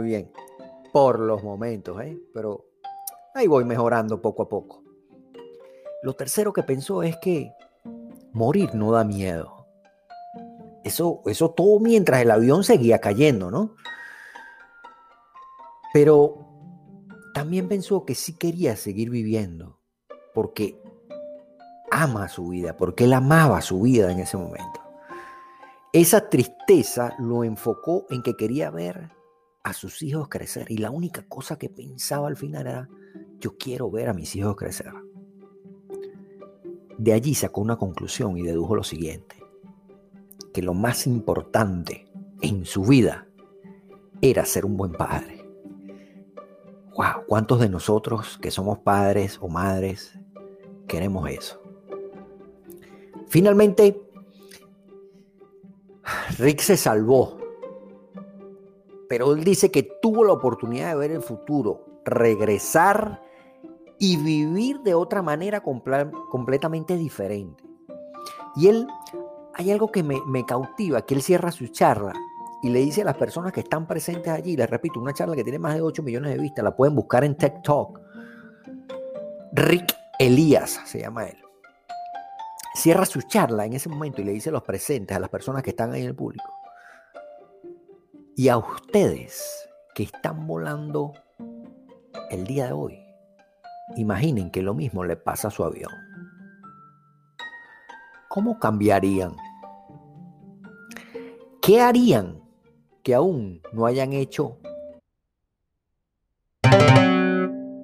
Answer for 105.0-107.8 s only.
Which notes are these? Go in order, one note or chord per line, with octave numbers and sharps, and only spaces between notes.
C3
G3
D3
C3
F#3